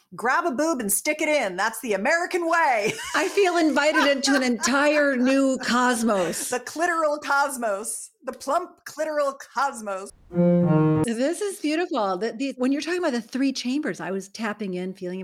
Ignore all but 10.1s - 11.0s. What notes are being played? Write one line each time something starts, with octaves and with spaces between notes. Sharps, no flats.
F3
D#3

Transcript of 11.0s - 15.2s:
This is beautiful. The, the, when you're talking about the three chambers, I was tapping in, feeling in